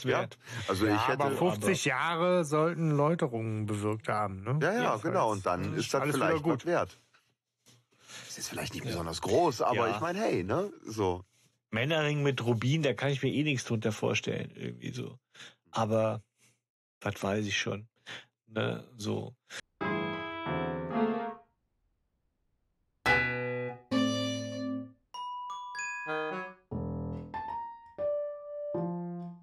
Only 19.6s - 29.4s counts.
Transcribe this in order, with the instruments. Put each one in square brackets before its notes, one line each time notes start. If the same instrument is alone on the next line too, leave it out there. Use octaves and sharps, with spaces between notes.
[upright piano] G1 A2 E3 [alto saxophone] E4 [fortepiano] G#4 C6
[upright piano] B5
[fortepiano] E2 [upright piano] D3 F#3 C4
[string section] A3 A#3 [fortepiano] G#4
[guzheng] B2 [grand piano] G#5 B6
[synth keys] A2 C4 [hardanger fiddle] D5 D6
[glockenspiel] B5
D6
G#6 D#7
[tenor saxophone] D#3
F#3
[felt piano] E1
A5
A#5
D5
F3